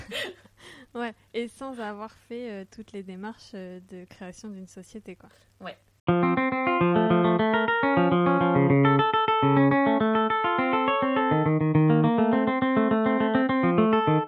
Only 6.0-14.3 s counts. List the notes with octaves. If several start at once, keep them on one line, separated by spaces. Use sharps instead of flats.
F3
C4
C4
C4
F4
F3
A3
F3
A3
A3
A#4
A#4
C#4
F3
F3
C#4
F3
C#3
C#3
A4
A4
A4
A4
C#3
C#4
C#4
A3
A3
A4
A4
F4
C4
A4
C#5
C4
A4
D#3
D#3
D#3
D#3
A#3
A#3
A3
C4
C4
C4
A3
A3
C4
A3
C4
C4
F3
A3
A4
D#3